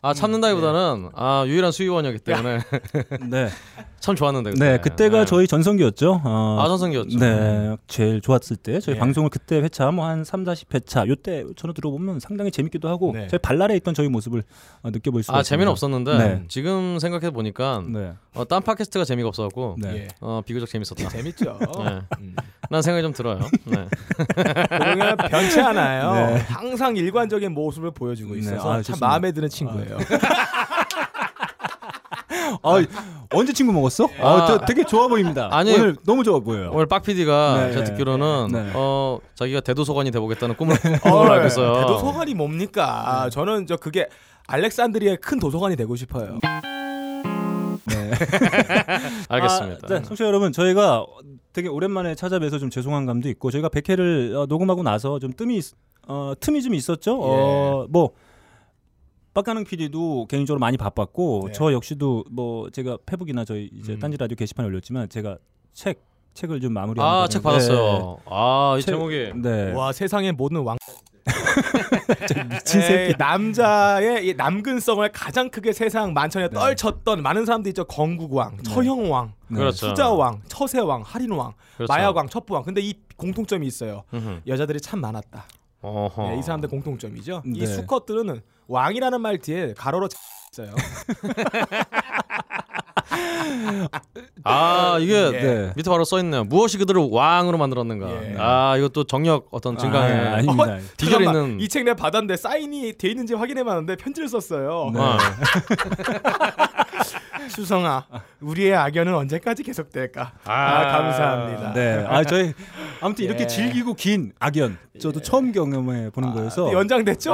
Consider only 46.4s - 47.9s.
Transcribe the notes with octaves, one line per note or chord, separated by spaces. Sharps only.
D#3 F5 G#5 C6 G6
C#4 G5
F3 G#3 C#4